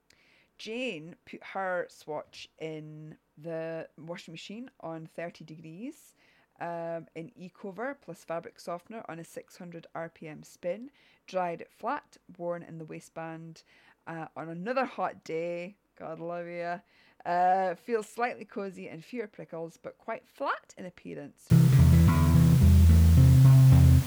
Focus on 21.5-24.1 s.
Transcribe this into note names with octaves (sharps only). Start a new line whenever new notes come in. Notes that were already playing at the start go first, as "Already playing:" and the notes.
C3 E3
D3
E2
E3
E2
D3
C3 E3
E2 G3
E2 A3
C3 C4
C3
E2 C4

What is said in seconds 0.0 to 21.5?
Jane put her swatch in the washing machine on 30 degrees um, in Ecover plus fabric softener on a 600 rpm spin, dried flat, worn in the waistband uh, on another hot day. God love you. Uh, feels slightly cozy and fewer prickles, but quite flat in appearance.